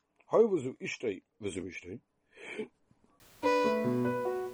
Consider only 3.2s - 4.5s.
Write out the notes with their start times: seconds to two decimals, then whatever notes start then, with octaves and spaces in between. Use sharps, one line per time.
3.43 D4 B4
3.64 A3
3.84 B2
4.05 B4
4.25 F#4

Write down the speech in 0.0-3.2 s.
How was you Ishtay was you Ishtay?